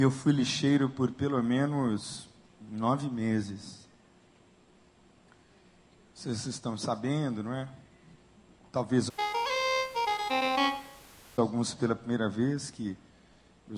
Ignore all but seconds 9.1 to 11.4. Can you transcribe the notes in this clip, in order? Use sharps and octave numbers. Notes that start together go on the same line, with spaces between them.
G#4
A#4
C#5
C5
A#4
G#4
G#4
C4
C4
C#4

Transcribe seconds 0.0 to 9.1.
eu fui lixeiro por pelo menos nove meses. Vocês estão sabendo, não é? Talvez